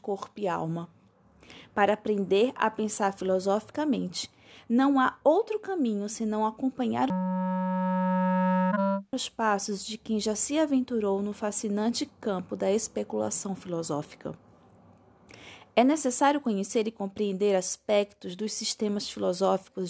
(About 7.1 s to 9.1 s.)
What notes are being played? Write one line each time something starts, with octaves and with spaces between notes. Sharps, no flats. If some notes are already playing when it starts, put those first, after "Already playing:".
Already playing: F#3
G#3
G3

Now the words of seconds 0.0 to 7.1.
corpo e alma. Para aprender a pensar filosoficamente, não há outro caminho senão acompanhar